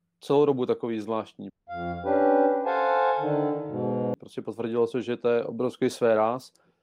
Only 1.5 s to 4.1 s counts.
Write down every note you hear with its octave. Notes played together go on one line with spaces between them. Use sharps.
F2 F5
C#4 D4 G4 B4
A4 C5 F5 F#5 G#5 A5
D3 D#3
G#2 B2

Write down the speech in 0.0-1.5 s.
celou dobu takový zvláštní.